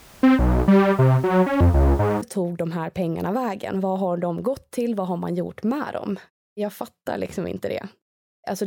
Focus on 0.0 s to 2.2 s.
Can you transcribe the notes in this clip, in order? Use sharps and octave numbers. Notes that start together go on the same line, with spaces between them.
C4
B1
G3
C3
F#3
C#4
F2
C#2
G#2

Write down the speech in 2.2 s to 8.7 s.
tog de här pengarna vägen? Vad har de gått till? Vad har man gjort med dem? Jag fattar liksom inte det. Alltså